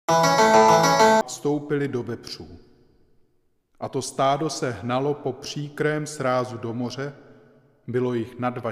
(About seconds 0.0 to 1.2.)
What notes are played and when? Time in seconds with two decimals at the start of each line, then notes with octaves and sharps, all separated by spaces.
0.09 E3
0.24 C#4
0.38 A3
0.54 A2
0.69 E3
0.84 C#4
1.00 A3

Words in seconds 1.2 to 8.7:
vstoupili do vepřů. A to stádo se hnalo po příkrém srázu do moře, bylo jich na dva